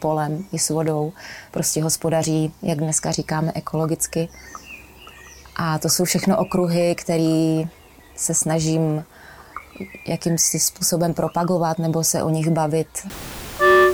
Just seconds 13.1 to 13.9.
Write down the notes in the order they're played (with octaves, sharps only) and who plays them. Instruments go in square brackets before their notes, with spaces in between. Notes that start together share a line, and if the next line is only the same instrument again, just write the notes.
[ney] F#4 [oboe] D5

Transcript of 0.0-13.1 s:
polem, i s vodou. Prostě hospodaří, jak dneska říkáme, ekologicky. A to jsou všechno okruhy, které se snažím jakýmsi způsobem propagovat nebo se o nich bavit